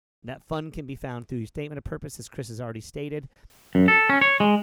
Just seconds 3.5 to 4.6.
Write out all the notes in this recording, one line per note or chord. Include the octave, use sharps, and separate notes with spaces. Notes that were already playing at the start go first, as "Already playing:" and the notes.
F#2
A4
C#4
C#5
G#3